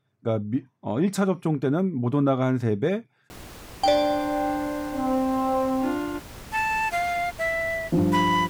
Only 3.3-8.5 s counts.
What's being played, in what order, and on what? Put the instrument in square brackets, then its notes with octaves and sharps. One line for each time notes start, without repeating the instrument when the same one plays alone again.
[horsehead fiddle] D4 C5 [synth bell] D5 G5
[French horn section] C4
[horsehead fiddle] D4 F4
[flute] A5
F5
E5
[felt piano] G2 F3
[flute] B5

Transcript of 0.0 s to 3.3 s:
그러니까 미, 어, 1차 접종 때는 모더나가 한 3배,